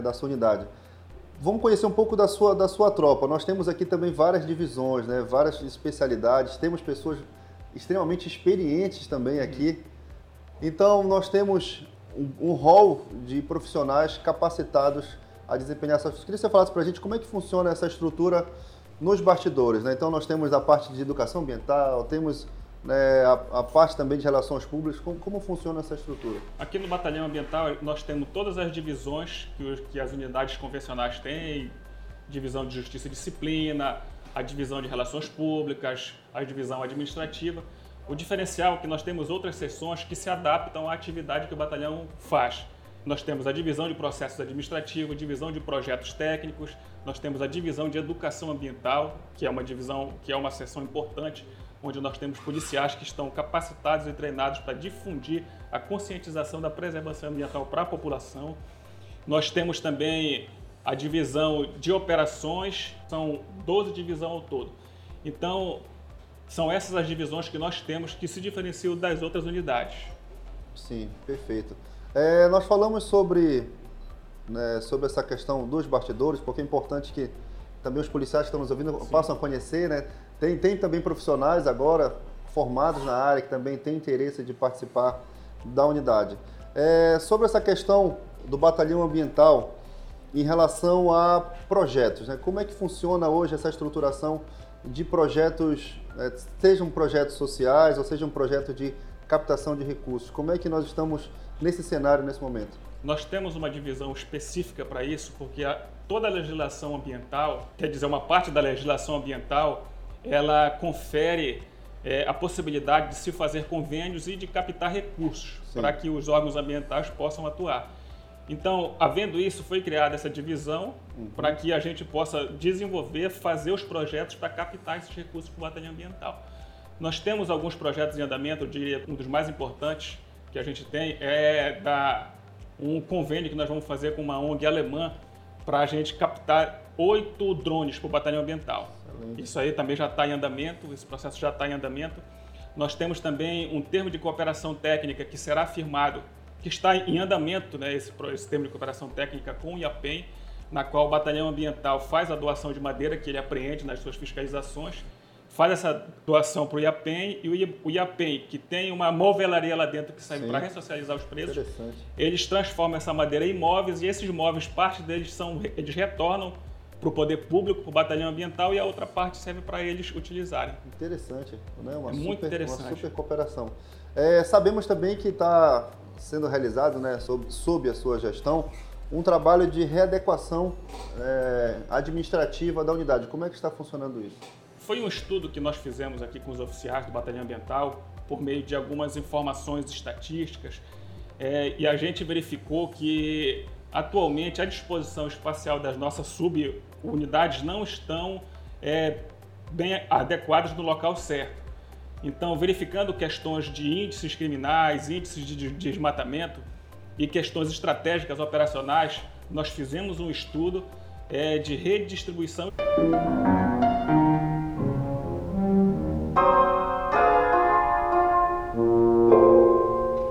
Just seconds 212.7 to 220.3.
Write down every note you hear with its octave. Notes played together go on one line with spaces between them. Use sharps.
D5
E3
F5
G#1
F#2
B2
F5
D#3
C#3
F2
G3
D#2
F#3 C4 C5 D#6
D4 G#4 B4 F5
F4
F4
A#2
F#4 G#4 C5